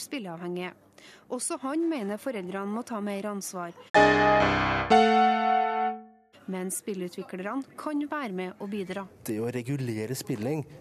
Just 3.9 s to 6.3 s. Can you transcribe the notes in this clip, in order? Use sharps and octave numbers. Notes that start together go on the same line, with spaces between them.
C2 D4 G#4 D#5 G#5 A6
C2 G2
A3 A4 F5 F#5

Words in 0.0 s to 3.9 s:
spilleavhengige. Også han mener foreldrene må ta mer ansvar,